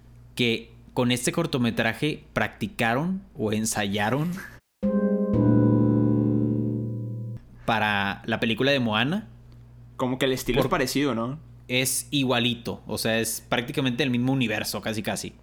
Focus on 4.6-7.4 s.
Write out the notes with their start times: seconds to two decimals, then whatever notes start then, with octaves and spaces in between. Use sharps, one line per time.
4.83 G3 G#3 C5
5.33 D2 A#2 E4 B4